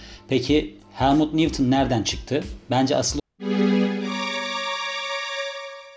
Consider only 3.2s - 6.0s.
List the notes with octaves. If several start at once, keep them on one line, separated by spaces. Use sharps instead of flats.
G3 B3 G#4
C#5 A#5 D6